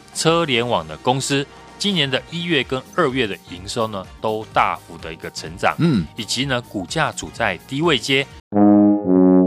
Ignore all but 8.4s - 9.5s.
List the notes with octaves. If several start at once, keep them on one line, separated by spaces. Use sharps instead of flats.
G#2
F#2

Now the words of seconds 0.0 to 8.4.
车联网的公司，今年的一月跟二月的营收呢，都大幅的一个成长，嗯，以及呢股价处在低位阶。